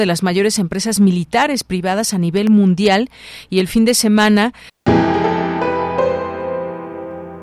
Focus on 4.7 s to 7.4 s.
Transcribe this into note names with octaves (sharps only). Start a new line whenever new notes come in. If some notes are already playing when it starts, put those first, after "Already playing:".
F2 C3 E3 G#3 G#4
G#4
A4
B4
C5